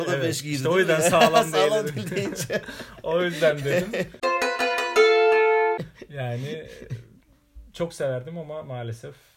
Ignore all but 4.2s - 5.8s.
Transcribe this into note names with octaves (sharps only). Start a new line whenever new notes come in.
F4 C5
B4
F4 B4
B4
A4 F5
F4